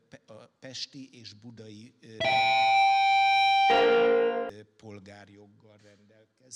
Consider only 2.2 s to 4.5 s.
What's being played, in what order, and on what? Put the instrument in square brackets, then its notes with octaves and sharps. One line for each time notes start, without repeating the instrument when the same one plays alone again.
[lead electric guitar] E5 G5
[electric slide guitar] A#4 C5 F5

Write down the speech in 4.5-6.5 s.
polgárjoggal rendelkező